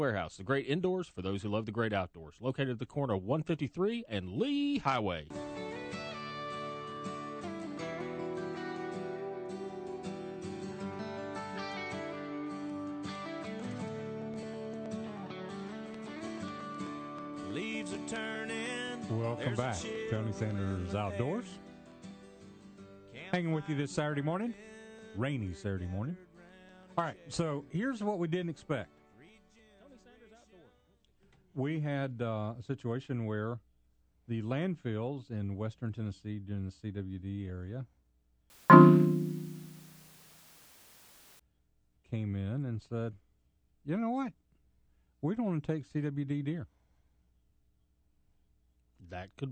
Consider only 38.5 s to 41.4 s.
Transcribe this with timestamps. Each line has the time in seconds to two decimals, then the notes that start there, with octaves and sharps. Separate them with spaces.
38.70 D#3 F#3 B3 C4 D4 F4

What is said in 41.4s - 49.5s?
came in and said, you know what? We don't want to take CWD deer. That could